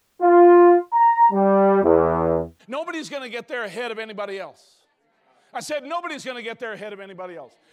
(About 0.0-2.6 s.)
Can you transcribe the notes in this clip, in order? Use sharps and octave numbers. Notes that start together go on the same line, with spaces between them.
F4
A#5
G3
E2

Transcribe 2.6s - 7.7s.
Nobody's going to get there ahead of anybody else. I said, nobody's going to get there ahead of anybody else.